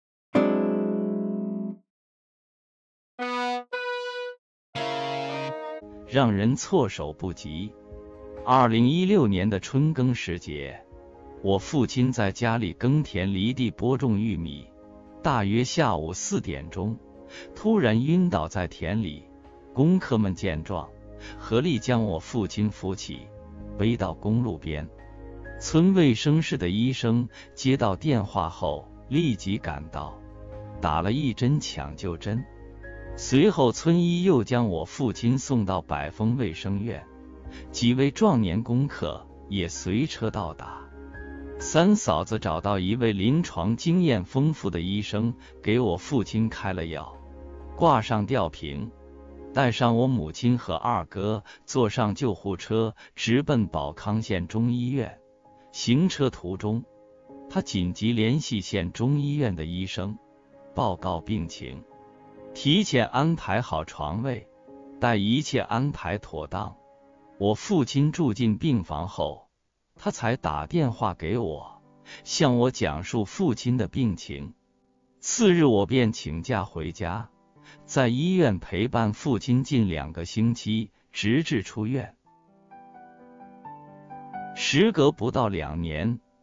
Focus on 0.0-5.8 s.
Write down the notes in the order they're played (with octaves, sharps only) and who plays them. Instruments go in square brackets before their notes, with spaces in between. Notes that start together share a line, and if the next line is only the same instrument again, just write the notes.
[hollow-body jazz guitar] F#3 G#3 C4 D4 E4
[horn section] B3
B4
[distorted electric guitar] C#3 [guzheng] A#3 C#5 [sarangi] E4 [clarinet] F5
[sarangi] D#4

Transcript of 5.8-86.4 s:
让人措手不及。二零一六年的春耕时节，我父亲在家里耕田犁地播种玉米，大约下午四点钟，突然晕倒在田里。工客们见状，合力将我父亲扶起，背到公路边。村卫生室的医生接到电话后，立即赶到，打了一针抢救针。随后，村医又将我父亲送到百丰卫生院，几位壮年功客也随车到达。三嫂子找到一位临床经验丰富的医生，给我父亲开了药，挂上吊瓶，带上我母亲和二哥，坐上救护车，直奔宝康县中医院。行车途中，他紧急联系县中医院的医生，报告病情。提前安排好床位，待一切安排妥当，我父亲住进病房后，他才打电话给我，向我讲述父亲的病情。次日，我便请假回家，在医院陪伴父亲近两个星期，直至出院。时隔不到两年，